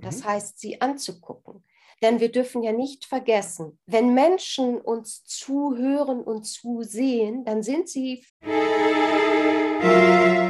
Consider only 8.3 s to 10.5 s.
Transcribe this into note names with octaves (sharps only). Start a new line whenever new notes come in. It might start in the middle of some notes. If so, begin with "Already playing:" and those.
D#4 E4 G#4 A4
F#3 F4 A#4 E5 F5